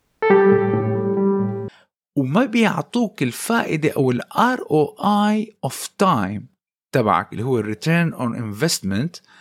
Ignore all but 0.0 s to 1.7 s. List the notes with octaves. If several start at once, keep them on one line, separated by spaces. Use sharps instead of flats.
A4
G3 G4
A2
A2
G3
G3
A2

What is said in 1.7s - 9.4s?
وما بيعطوك الفائدة أو ال ROI of time تبعك اللي هو ال return on investment